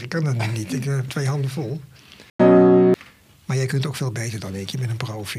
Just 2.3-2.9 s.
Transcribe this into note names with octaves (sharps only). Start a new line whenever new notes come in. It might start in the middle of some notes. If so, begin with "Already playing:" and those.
B2 F#3 C#4 D#5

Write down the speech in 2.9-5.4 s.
Maar jij kunt ook veel beter dan ik. Je bent een profi.